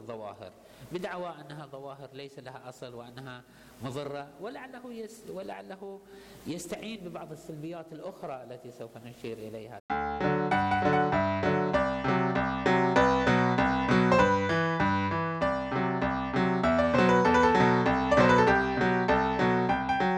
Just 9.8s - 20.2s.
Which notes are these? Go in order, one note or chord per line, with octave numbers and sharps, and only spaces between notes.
D2
D3 F#3
G2 F#5
F#5
D3 F#3
F#5
G2 E5
D3 F#3
C2 D5
C3 F#3
C2
C3 F#3
C2 B4
B2 F#3
C2
B2 F#3
C5
G2 B4
E3
G2
E3
C2 D5
C3 F#3
C2
C3 F#3
E2 E5
D5
B2 F#3 C5
B4
E2 A4
B4
A4
F#3
B2
C2
D5
B2 F#3 C5
B4
A4
C2 G4
B2 F#3
C2 A4
B2 F#3
C2 G5
G5
F#3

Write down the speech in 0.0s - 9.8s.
الظواهر بدعوى أنها ظواهر ليس لها أصل وأنها مضرة. ولعله يس ولعله يستعين ببعض السلبيات الأخرى التي سوف نشير إليها